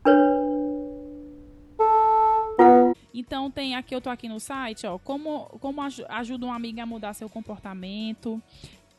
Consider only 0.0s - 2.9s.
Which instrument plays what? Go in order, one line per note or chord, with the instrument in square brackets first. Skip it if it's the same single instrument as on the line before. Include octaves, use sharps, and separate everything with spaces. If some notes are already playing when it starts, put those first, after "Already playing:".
[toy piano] D4 B4 C#5
[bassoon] A4
[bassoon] B3 [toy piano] F4 B4 F#5